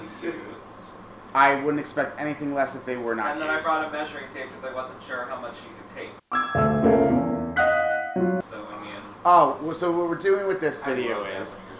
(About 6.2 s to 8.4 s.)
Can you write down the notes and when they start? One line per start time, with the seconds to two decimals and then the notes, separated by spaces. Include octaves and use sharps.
6.32 D6 E6 G#6
6.55 D2 A3 E6
6.82 C#2 C#3 A#3 C#4 A4 E5
7.10 E2
7.56 D#5 F5 F#5 D#6 F#6 B6
8.16 F#3 F4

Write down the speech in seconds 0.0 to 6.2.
absolutely used. I wouldn't expect anything less if they were not And then I brought a measuring tape because I wasn't sure how much you could take.